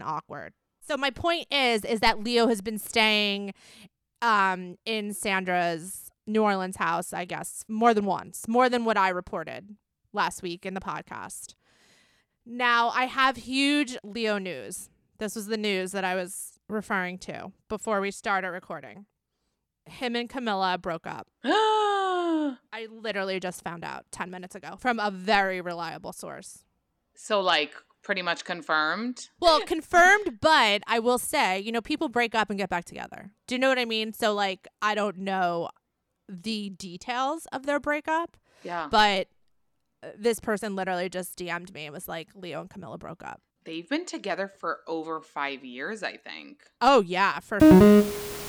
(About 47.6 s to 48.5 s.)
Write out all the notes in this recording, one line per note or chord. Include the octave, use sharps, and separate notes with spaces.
D#4
F#3
G#3